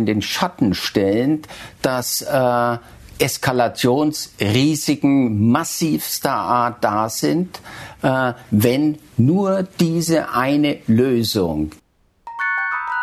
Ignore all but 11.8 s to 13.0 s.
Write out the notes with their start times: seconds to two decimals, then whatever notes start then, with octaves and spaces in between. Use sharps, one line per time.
12.27 A#5
12.39 C#6 F#6 A6 C#7
12.58 G5 G6
12.71 A#5 B5 D#6 E6
12.87 A#5 B5 F#6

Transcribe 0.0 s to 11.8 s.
in den Schatten stellen, dass äh, Eskalationsrisiken massivster Art da sind, äh, wenn nur diese eine Lösung